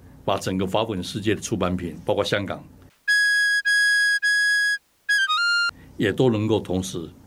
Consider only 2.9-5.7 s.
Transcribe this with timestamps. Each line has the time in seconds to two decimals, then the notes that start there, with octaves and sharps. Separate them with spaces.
3.08 G#6
3.65 G#6
4.23 G#6
5.09 G#6
5.18 G6
5.28 D#6
5.38 F6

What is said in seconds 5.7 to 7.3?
也都能够同时